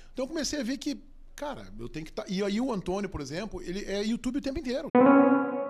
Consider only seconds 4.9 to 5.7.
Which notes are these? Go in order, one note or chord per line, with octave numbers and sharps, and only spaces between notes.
B3
C4
C#4